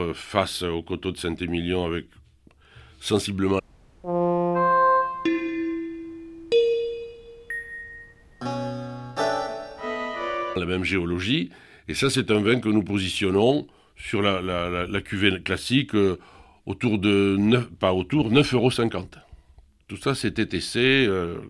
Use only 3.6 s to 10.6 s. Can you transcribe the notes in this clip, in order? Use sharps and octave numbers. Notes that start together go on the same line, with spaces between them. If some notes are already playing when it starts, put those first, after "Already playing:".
F3
C5
E4
A#4
A#6
B2 C#4
C#4 D4 G4 A4 B4 E5
B3 A4 D#5 E5 B5
F4 B4 C#5 D5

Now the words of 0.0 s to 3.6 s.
euh, face aux coteaux de Saint-Émilion avec sensiblement